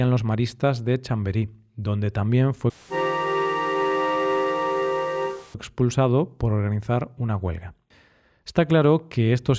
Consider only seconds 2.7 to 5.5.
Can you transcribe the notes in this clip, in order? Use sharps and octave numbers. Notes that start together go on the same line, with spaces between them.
D#3 F3 G4 A#5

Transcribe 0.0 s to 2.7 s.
en los maristas de Chamberí, donde también fue